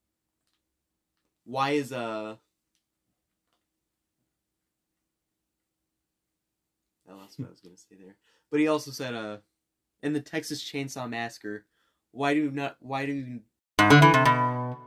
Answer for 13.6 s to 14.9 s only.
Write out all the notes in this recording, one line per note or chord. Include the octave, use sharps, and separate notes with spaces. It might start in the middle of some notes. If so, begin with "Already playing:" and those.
G#2
D3
E3
C3
B2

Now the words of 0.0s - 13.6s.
why is uh I lost what I was gonna say there. But he also said uh in the Texas Chainsaw Massacre, why do not why do